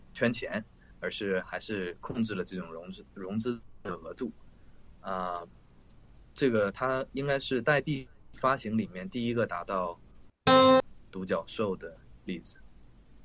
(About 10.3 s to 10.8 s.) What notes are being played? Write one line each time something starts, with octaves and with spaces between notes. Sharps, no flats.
C4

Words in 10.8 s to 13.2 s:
独角兽的例子。